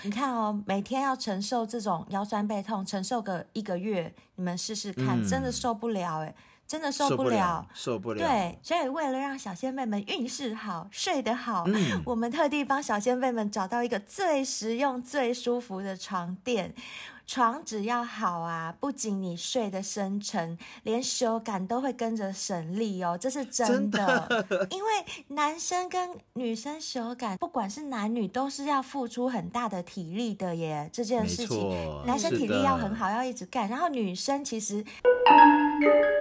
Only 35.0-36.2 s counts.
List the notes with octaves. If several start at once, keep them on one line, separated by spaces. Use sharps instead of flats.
B4
D4 A5 A#5
D4 A5 G#6
G#4 D5 C7 C#7
G#6